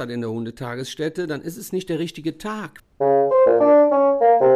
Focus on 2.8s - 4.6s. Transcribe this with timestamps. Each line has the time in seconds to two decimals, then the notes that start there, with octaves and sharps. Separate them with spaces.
3.00 C#3
3.31 C5
3.46 A#2
3.61 D4
3.91 C#4
4.21 A#3
4.41 C3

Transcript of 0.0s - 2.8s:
hat in der Hundetagesstätte, dann ist es nicht der richtige Tag